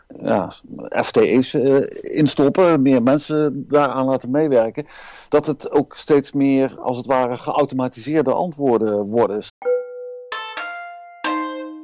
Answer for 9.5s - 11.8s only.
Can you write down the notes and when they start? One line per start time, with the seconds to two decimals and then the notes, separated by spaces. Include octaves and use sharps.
9.62 B4 G5
10.32 A4 C6
10.57 F5
11.24 D#4 C5 D#5 F5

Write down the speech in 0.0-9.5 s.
ja, FTE's uh, instoppen, meer mensen daaraan laten meewerken, dat het ook steeds meer, als het ware, geautomatiseerde antwoorden worden.